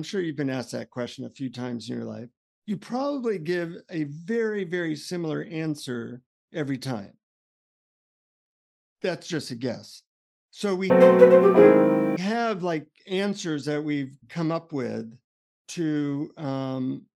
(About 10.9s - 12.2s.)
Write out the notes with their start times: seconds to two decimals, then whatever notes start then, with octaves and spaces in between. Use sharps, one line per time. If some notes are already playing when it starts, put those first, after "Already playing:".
Already playing: B2 F#3 A3 C4
11.01 C5
11.19 B4
11.30 C5
11.42 G4
11.54 D#3 G#3 C4 E4 G#4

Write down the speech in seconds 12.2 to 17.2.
have like answers that we've come up with to um,